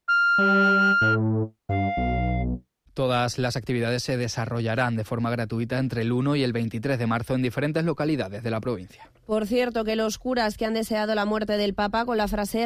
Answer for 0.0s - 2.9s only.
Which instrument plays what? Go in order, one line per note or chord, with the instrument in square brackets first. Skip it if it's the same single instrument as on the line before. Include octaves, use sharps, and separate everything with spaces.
[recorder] F6
[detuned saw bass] G3
A2
[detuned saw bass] G2 [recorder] F5
[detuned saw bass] B1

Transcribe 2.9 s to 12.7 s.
Todas las actividades se desarrollarán de forma gratuita entre el 1 y el 23 de marzo en diferentes localidades de la provincia. Por cierto, que los curas que han deseado la muerte del Papa con la frase